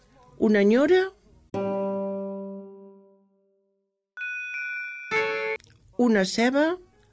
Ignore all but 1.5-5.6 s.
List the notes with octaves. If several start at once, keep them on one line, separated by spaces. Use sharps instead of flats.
G3
F#6 D#7
D7
A4 C#5 A6 C7 D7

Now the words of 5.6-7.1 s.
una ceba,